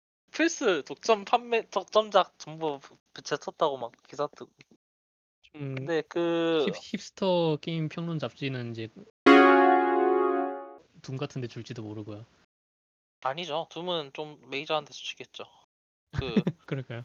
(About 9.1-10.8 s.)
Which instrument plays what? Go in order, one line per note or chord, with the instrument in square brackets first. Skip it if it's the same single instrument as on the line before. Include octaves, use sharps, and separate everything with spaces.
[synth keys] C#4 F4 F#4 G#4